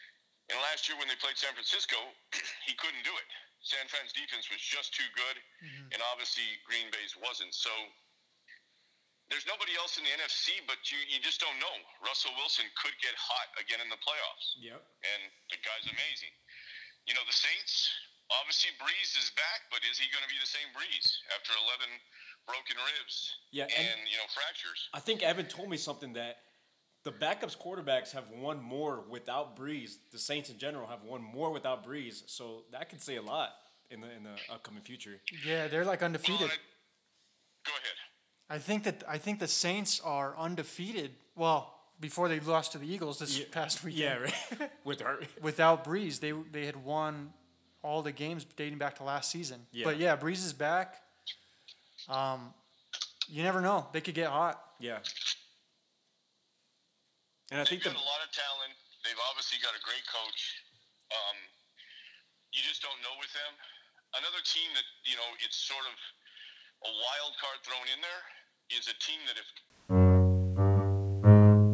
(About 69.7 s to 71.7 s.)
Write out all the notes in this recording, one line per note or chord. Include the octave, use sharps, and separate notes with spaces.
F#2
G2
G#2